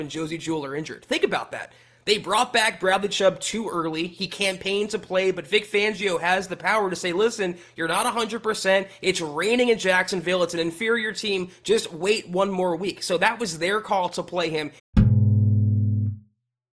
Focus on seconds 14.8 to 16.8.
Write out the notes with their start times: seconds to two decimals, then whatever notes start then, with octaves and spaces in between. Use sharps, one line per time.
14.97 G#2 B2